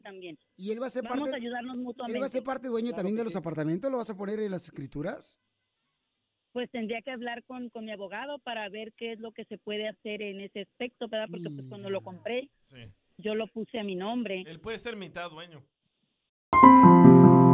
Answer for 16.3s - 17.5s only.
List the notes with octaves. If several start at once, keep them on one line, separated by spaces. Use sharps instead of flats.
C6
C4 B5
F3
C3
F3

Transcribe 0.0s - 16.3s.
también. Y él va a ser Vamos parte. a ayudarnos mutuamente. ¿Él va a ser parte dueño Claro también de los apartamentos? ¿Lo vas a poner en las escrituras? Pues tendría que hablar con, con mi abogado para ver qué es lo que se puede hacer en ese aspecto, ¿verdad? Porque pues cuando lo compré, Sí. yo lo puse a mi nombre. Él puede ser mitad dueño.